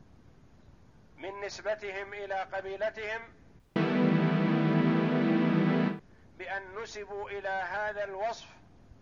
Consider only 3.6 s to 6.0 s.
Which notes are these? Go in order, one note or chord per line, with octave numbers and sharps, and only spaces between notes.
D#3 E3 G3 A3 B3 E4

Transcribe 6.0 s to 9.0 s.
بأن نسبوا إلى هذا الوصف